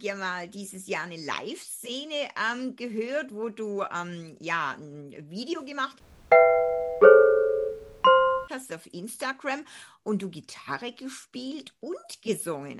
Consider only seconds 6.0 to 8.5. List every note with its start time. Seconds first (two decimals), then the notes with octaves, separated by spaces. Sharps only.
6.32 B4 E5 G5 C7
7.01 G#4 A4 C5 C#5
8.04 C5 C6